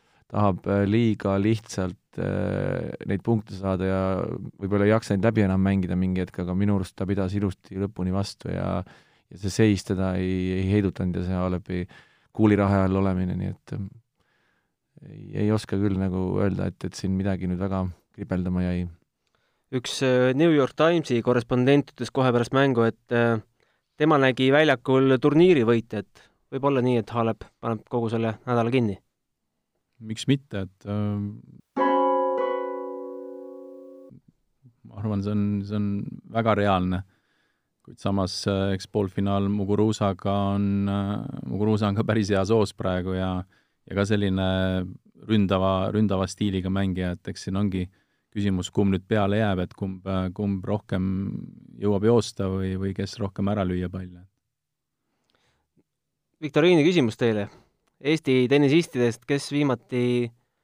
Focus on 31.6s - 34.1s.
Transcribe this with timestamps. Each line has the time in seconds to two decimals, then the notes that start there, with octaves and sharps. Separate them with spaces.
31.76 C#4 F#4 C5 C#5 B5
32.38 B4 C#6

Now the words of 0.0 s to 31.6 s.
tahab liiga lihtsalt Äh, neid punkte saada ja võib-olla ei jaksa neid läbi enam mängida mingi hetk, aga minu arust ta pidas ilusti lõpuni vastu ja ja see seis teda ei, ei heidutanud ja see Alepi kuulirahe all olemine, nii et ähm, ei, ei oska küll nagu öelda, et, et siin midagi nüüd väga kripeldama jäi. üks äh, New York Timesi korrespondent ütles kohe pärast mängu, et äh, tema nägi väljakul turniiri võitjat. võib olla nii, et Halep paneb kogu selle nädala kinni? Miks mitte, et